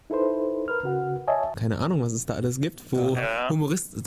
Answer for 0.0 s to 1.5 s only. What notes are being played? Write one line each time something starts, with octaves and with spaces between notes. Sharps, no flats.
D#4 E4 A4 B4 C5
A#4 B4 F6
C#3 F#4 F#5
C#5 D#5 E5 G#5 A5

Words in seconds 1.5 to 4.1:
keine Ahnung, was es da alles gibt, wo Ja. Humorist,